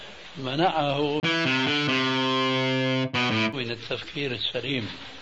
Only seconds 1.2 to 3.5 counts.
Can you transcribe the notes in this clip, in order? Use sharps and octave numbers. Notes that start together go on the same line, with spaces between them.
E3
C3
D3
C3
B2
A2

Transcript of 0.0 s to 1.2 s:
منعه